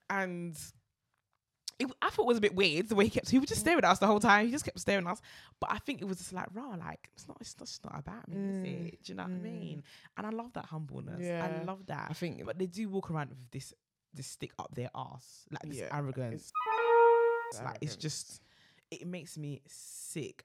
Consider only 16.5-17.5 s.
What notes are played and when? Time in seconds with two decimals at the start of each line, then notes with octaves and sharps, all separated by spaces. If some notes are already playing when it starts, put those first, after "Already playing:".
16.55 D#6
16.60 B5
16.66 A4
16.72 D#6
16.78 A#4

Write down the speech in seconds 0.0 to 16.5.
and it, I thought it was a bit weird the way he kept. He was Mm. just staring at us the whole time. He just kept staring at us. But I think it was just like raw. Like it's not. It's just not about me. Is Mm, it? Do you know what I mm. mean? And I love that humbleness. I love that. I think, but they do walk around with this this stick up their ass, like this Yeah, arrogance.